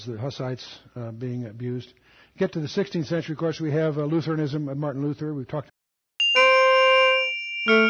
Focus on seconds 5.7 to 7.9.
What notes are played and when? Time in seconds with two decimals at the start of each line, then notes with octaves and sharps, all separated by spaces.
6.20 F7
6.36 C5 D7
7.68 A3 F6 C#7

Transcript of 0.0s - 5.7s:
the Hussites uh, being abused. Get to the 16th century, of course, we have uh, Lutheranism of Martin Luther. We've talked